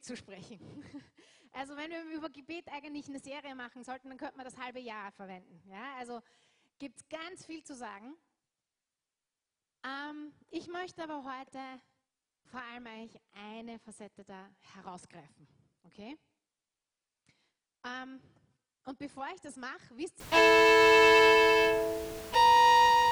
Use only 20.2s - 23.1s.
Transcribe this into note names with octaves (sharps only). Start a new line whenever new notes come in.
E4 A4
B4 A#5